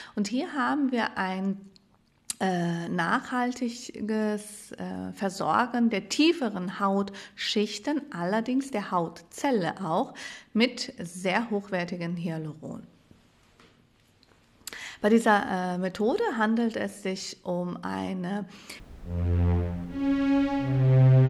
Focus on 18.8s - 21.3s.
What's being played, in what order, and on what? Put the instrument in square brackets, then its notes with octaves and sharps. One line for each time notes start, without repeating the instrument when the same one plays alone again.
[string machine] F2
C#4
C3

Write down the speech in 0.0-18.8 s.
Und hier haben wir ein äh, nachhaltiges äh, Versorgen der tieferen Hautschichten, allerdings der Hautzelle auch, mit sehr hochwertigen Hyaluron. Bei dieser äh, Methode handelt es sich um eine